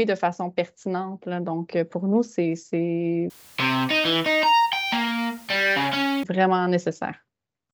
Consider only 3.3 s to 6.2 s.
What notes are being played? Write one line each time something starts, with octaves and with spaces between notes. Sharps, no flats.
C3
D#4
E3
D#4
A#5
G5
A#3
G3
C#3
C#4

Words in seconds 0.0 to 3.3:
de façon pertinente. Donc, pour nous, c'est